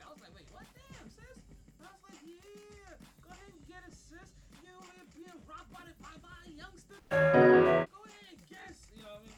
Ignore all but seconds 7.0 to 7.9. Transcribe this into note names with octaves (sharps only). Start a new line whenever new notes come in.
D#2 C#5
C#3 F#3 B3 D#4
E2
E5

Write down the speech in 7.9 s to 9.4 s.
Go ahead and guess. You know what I mean?